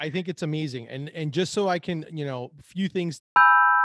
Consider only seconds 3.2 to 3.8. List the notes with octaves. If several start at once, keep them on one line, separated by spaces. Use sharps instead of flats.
G#5 B5 E6 G6